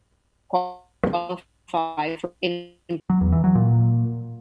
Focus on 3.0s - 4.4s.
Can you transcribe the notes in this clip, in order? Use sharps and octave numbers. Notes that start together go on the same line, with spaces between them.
F#3
E2
E3
F#3
A#2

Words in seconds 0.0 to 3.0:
qualify for in,